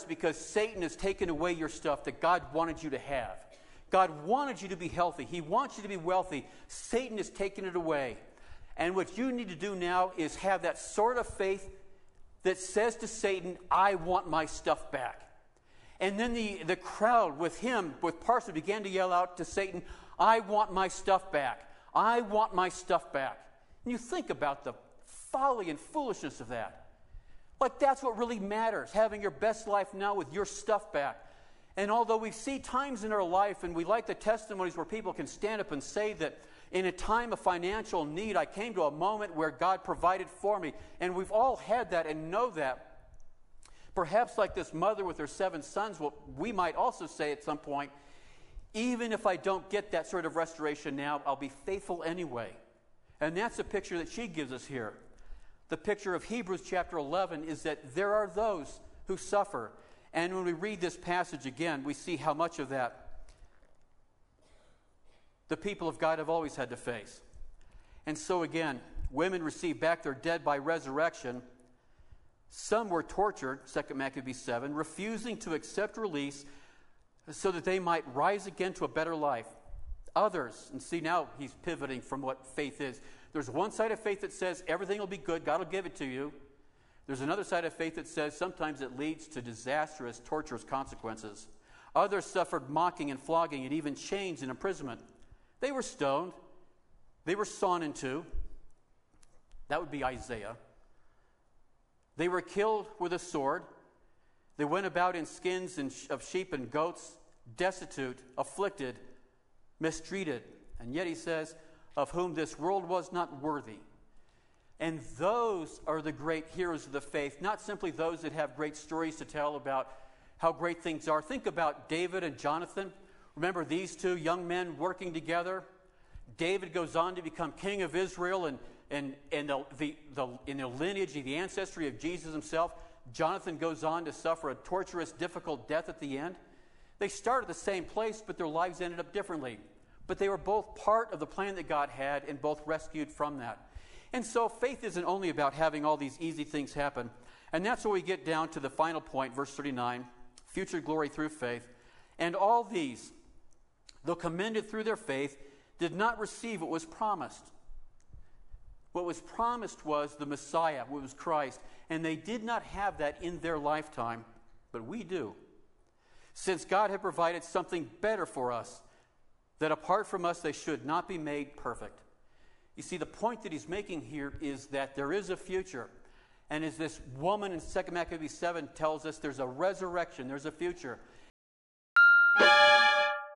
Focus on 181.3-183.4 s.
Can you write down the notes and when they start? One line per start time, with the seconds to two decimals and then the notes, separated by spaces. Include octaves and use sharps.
181.96 F6
182.39 D5 G#5